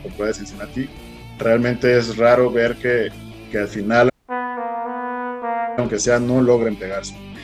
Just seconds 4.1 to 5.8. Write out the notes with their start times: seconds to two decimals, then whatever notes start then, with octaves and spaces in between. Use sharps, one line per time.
4.29 B3
4.57 A#3
4.86 B3
5.42 A#3